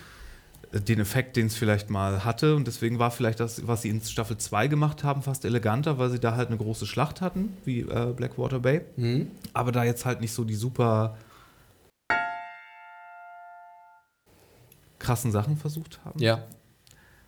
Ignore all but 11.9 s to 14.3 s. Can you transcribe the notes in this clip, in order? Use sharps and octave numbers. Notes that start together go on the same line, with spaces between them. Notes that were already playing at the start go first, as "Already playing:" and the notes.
F5 A5 F6 G#6 A#6 C#7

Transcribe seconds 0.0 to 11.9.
den Effekt, den es vielleicht mal hatte. Und deswegen war vielleicht das, was sie in Staffel 2 gemacht haben, fast eleganter, weil sie da halt eine große Schlacht hatten, wie äh, Blackwater Bay. Mhm. Aber da jetzt halt nicht so die super